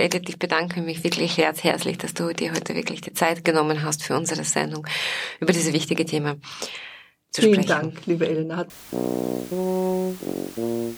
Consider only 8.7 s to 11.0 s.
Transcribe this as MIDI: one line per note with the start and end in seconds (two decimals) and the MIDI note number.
8.93 9.44 35
9.51 10.10 54
10.21 10.45 30
10.57 10.88 46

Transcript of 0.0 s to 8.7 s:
Edith, ich bedanke mich wirklich herzlich, dass du dir heute wirklich die Zeit genommen hast für unsere Sendung über dieses wichtige Thema zu Vielen sprechen. Dank, liebe Elena, hat